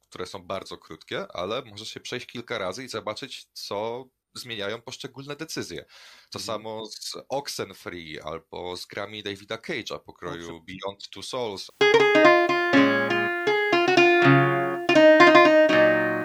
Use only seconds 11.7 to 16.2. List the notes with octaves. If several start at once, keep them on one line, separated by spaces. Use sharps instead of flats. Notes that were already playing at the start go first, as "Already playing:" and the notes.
G#4
A#4
G#4
D#4
F4
F4
A#2 G#3 C#4
F4
G#4
F4
F#4
F4
C#3 F#3
F4
D#4
F4
D#4
F4
D#4
A#2 F#3 D#4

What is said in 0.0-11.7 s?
które są bardzo krótkie, ale możesz się przejść kilka razy i zobaczyć, co zmieniają poszczególne decyzje. To mhm. samo z Oxenfree albo z grami Davida Cage'a pokroju. Beyond Two Souls